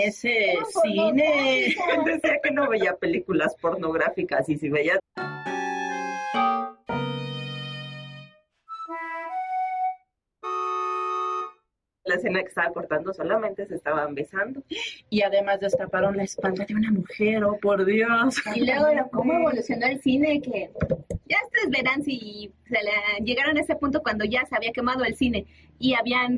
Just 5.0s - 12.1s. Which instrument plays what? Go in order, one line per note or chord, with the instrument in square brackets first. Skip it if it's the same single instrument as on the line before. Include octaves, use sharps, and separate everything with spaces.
[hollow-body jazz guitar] D2 G#2 F#4 [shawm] A5 [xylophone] F6
[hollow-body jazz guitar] F#3 C#4 G4 [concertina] G#5
[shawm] C5
[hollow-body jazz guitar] A#3 C#5 [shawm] G4 [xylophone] A4 G5 D#6
[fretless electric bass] C#3 F#3 A#3 [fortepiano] B3 A#4 [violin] D#5
[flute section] E6
E4
F#5
[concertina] F#4 A4 D#6